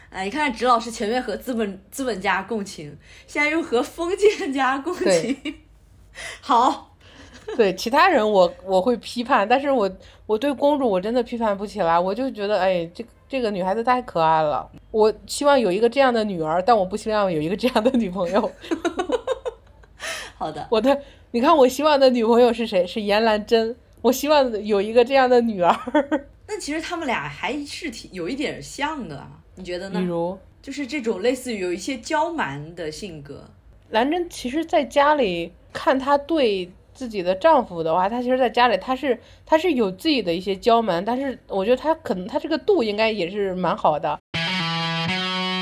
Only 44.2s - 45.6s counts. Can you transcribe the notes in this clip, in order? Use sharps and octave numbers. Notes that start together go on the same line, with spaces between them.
E3
F#3
E3
F#3